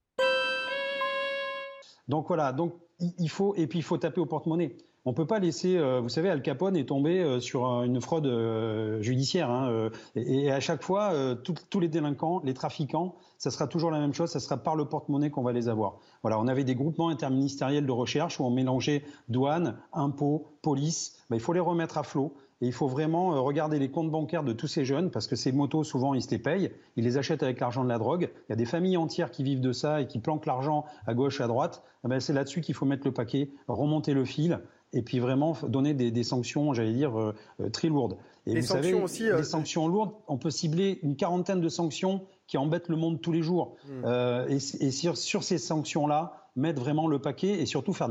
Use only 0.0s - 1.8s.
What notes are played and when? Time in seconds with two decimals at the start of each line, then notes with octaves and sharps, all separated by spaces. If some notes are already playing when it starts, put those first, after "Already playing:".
0.19 C5 B5 E6 G6
0.69 C#5
1.01 C6